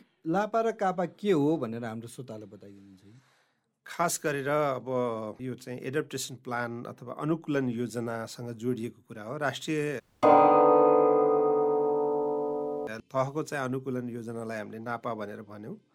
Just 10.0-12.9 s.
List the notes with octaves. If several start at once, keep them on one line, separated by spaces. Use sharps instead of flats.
D3 D#3 B3 C5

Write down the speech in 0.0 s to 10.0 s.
लापा र कापा के हो भनेर हाम्रो श्रोतालाई बताइदिनुहुन्छ? खास गरेर अब यो चाहिँ एडप्टेसन प्लान अथवा अनुकूलन योजनासँग जोडिएको कुरा हो। राष्ट्रिय